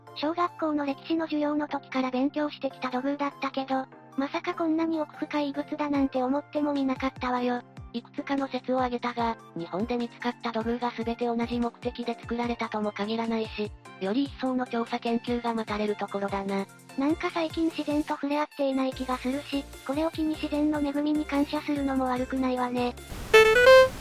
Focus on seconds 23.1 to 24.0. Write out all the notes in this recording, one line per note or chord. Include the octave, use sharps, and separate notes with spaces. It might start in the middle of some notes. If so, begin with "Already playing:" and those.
A4
A4
B4
C5